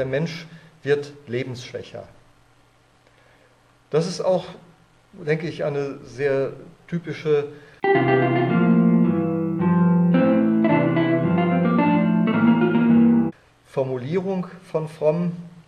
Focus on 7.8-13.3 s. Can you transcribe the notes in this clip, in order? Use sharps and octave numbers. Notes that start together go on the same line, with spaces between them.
G4
E2 C3 E3 F4
G4
F4
F4
A2 F3 A#3
G2 E3
G2 F3
A2 E3 C4
E4
E2 C3 E3 D4
E4
G2 F3
F4
C4
A#3
A2 F3 D4
A3
A2 E3 A#3
A#3
F4
A#3
G2 E3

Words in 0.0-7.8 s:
Mensch wird lebensschwächer. Das ist auch, denke ich, eine sehr typische